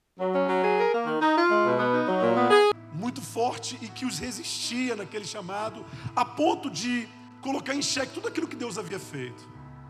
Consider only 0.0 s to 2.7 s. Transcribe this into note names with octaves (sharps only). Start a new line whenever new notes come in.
F#3
C#4
F#3
G#4
A#4
A#3
D#3
D#4
F4
G#3
B2
B3
D#4
F#3
A#2
B3
G#4